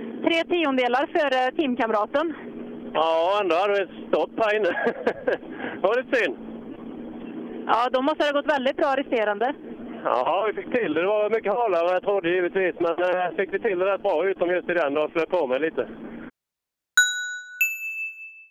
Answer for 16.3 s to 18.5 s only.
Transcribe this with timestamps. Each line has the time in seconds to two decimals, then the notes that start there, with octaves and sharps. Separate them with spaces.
16.97 F#6
17.61 E7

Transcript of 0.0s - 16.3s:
Tre tiondelar före teamkamraten. Ja, ändå hade vi stått här inne. det var lite synd. Ja, då måste det ha gått väldigt bra resterande. Ja, vi fick till det. Det var mycket halare än jag trodde givetvis, men eh, fick vi till det rätt bra utom just i den då, flöt på mig lite.